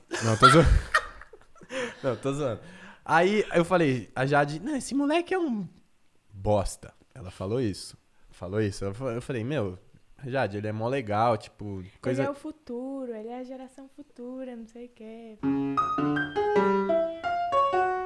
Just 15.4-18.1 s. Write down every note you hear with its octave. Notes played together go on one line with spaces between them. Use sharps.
C#3
D#6
D3
G6
G#4
G3
E4
F5
C#5
F#4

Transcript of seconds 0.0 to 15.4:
Não, tô zoando. Não, tô zoando. Aí eu falei, a Jade, não, esse moleque é um bosta. Ela falou isso. Falou isso. Eu falei, meu, Jade, ele é mó legal, tipo, coisa. Ele é o futuro, ele é a geração futura, não sei o quê.